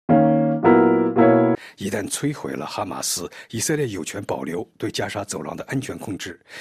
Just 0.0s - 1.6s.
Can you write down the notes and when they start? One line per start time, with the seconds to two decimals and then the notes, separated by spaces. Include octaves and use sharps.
0.09 D#3 A#3 C#4
0.63 A#2 F#3 B3 E4 A#4
1.16 B2 A#3 E4 A#4 C#5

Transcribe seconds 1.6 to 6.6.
一旦摧毁了哈马斯，以色列有权保留对加沙走廊的安全控制，